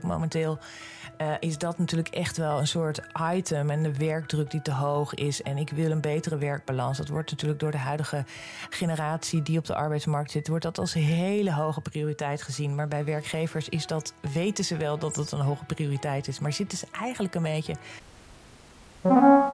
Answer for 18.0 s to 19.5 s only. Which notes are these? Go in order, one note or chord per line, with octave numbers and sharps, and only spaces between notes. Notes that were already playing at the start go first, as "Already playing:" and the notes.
F#3
C4
B3
C#4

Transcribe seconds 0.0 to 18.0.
ook momenteel... Uh, is dat natuurlijk echt wel een soort item. En de werkdruk die te hoog is. En ik wil een betere werkbalans. Dat wordt natuurlijk door de huidige generatie... die op de arbeidsmarkt zit... wordt dat als hele hoge prioriteit gezien. Maar bij werkgevers is dat... weten ze wel dat het een hoge prioriteit is. Maar zitten ze eigenlijk een beetje